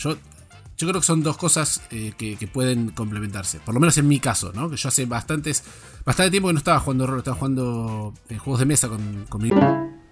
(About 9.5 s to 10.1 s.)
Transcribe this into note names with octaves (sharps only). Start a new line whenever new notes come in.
G3
D4
C#3
E4